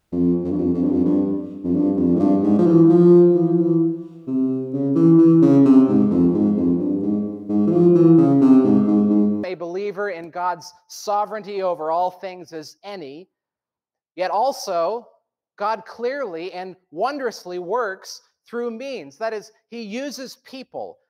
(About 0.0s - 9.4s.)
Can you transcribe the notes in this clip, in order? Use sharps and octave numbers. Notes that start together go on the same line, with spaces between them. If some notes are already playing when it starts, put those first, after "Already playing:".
F2
F2
G2
F2
F2
G2
F2
G2
F2
G2
F2
G#2
G2
G#2
F3
E3
F3
E3
F3
E3
C3
C#3
E3
E3
C#3
C3
G#2
F2
G#2
F2
G2
G#2
G#2
E3
F3
E3
C#3
C3
G#2
G#2
G#2